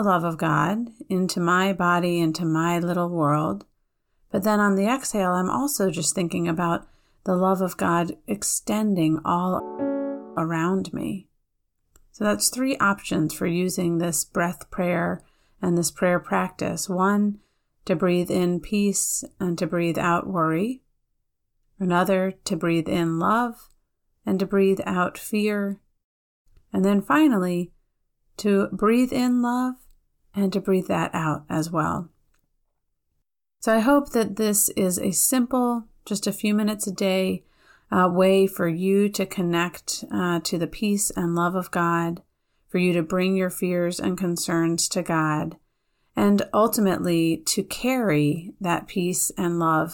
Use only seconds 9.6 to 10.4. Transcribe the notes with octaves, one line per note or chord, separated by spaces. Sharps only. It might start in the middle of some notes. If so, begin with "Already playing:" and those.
Already playing: F#3 A3 D4 F#4
C#4